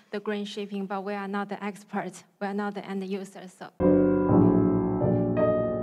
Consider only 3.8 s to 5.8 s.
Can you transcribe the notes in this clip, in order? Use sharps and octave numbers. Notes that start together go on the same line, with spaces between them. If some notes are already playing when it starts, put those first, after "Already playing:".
Already playing: G1 G2 F#3 C5
A#1 A2 F#3
A#1 A#2 F#3 D5
D#5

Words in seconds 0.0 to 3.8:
the green shipping, but we are not the experts, we are not the end users. So,